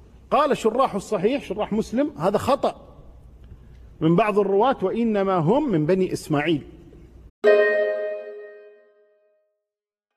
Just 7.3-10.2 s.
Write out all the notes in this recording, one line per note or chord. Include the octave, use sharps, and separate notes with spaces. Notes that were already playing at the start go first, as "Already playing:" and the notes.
G#4 C5 D#5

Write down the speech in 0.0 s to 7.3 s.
قال شراح الصحيح شراح مسلم هذا خطأ من بعض الرواة وإنما هم من بني إسماعيل